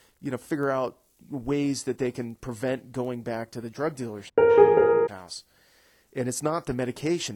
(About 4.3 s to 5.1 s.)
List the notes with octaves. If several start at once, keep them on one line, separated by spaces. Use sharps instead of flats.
A#4
G#4
A#4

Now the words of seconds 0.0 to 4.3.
you know figure out ways that they can prevent going back to the drug dealer's